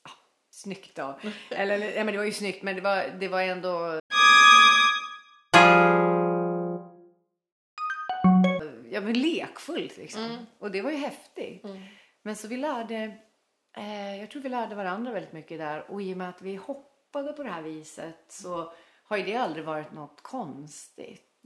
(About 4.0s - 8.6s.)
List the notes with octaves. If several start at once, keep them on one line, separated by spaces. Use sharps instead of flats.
D6 D#6 G#6
F3 G3 F4 G#4
D#6
G6
F#5
F#3
C#5